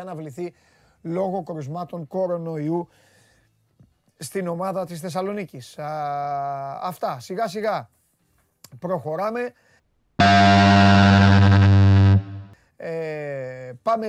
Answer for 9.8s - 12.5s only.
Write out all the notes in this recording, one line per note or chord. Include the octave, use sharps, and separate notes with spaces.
G2 F5